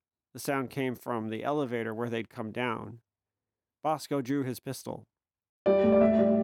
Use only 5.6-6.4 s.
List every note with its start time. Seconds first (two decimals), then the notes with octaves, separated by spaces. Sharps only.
5.66 G3 D5
5.83 A2
5.92 D5
6.01 A2 E5
6.18 G3 D5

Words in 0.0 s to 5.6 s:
The sound came from the elevator where they'd come down. Bosco drew his pistol.